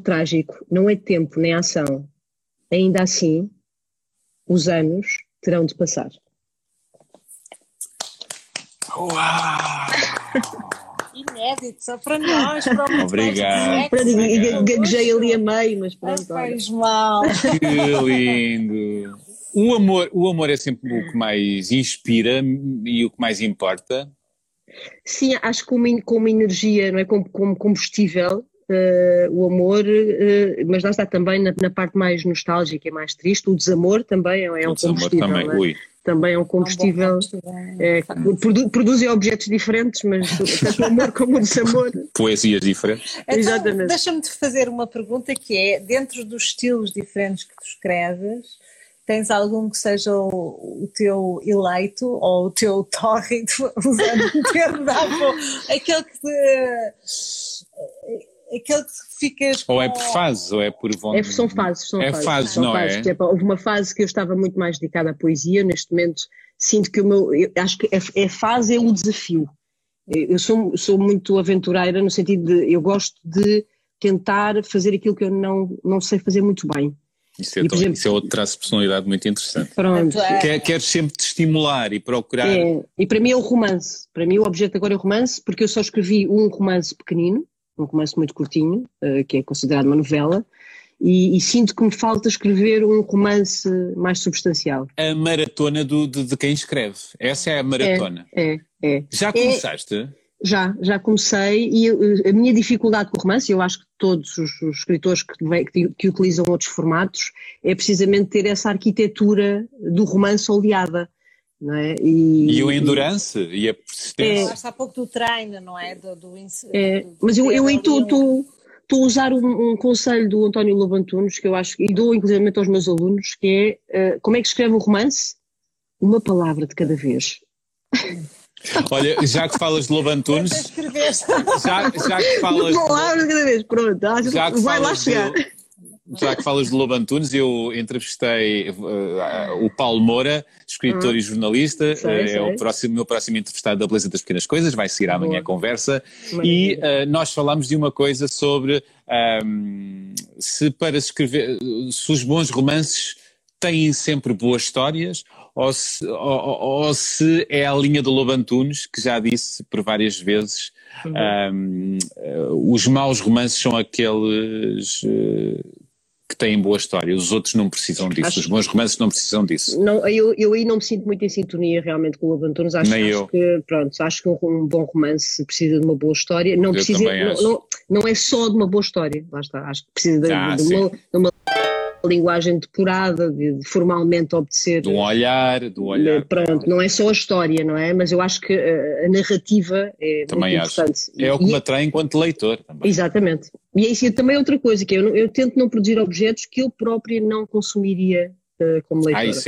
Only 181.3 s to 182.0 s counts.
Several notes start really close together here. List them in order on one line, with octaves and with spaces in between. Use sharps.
G5 E5 A4 C#5 D#5